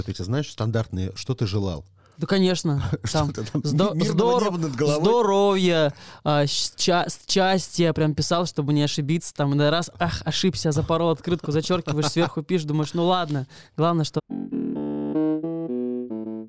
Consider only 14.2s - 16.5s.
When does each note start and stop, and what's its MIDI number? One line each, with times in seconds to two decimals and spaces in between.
14.30 14.44 30
14.51 14.70 27
14.75 15.11 38
15.14 15.36 51
15.43 15.68 52
15.68 16.03 47
16.10 16.25 45
16.26 16.42 45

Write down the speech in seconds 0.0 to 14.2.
вот эти, знаешь, стандартные, что ты желал? Да, конечно. Там, здо- головой? здоровье, а, ща- счастье, прям писал, чтобы не ошибиться. Там иной раз, ах, ошибся, запорол открытку, зачеркиваешь, сверху пишешь, думаешь, ну ладно, главное, что